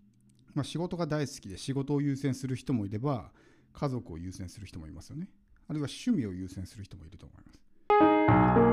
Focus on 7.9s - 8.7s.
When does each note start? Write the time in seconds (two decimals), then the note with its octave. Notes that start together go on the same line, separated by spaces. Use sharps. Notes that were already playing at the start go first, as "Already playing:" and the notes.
Already playing: G#4
8.01 D#4
8.28 B1
8.56 A#3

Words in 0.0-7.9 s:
まあ、仕事が大好きで仕事を優先する人もいれば家族を優先する人もいますよね。あるいは趣味を優先する人もいると思います。